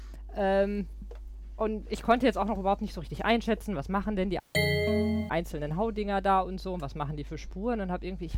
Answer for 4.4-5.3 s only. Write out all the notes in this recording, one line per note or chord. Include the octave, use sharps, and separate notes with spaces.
F2 D3 G#4 D#5 B6 C7
A3